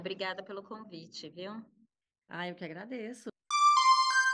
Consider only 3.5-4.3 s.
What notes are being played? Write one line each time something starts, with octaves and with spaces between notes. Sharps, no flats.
D6
C6
G6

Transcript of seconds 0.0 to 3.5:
Obrigada pelo convite, viu? Ah, eu que agradeço.